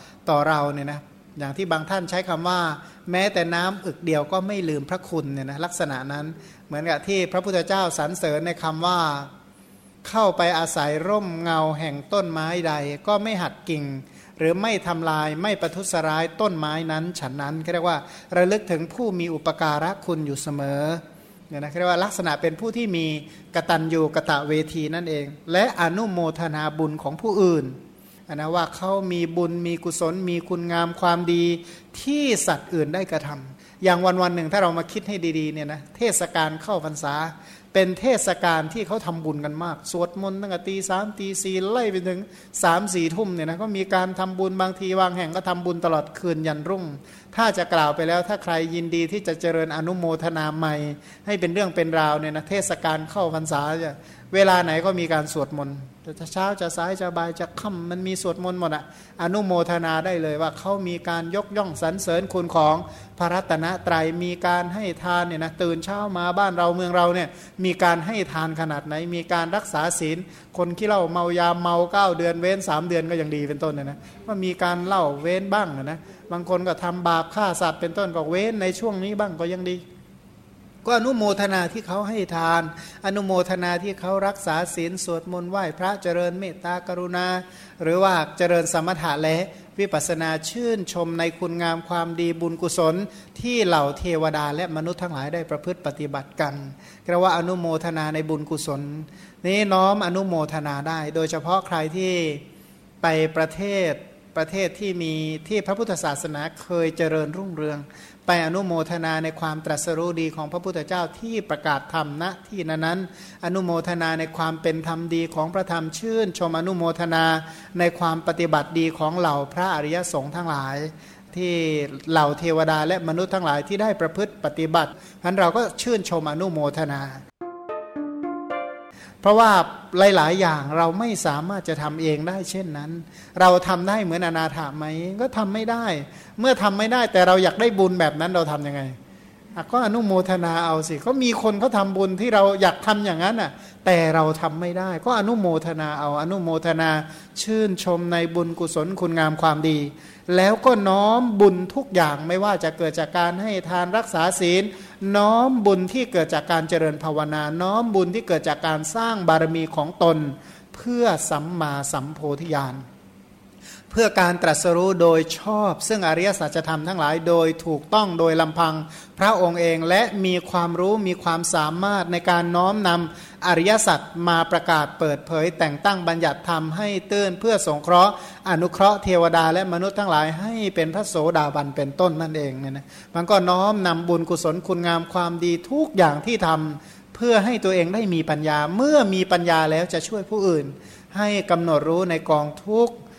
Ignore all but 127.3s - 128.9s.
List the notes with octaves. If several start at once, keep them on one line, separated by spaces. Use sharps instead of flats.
F4
A4 D#5
D4
F4
C5 D5 F5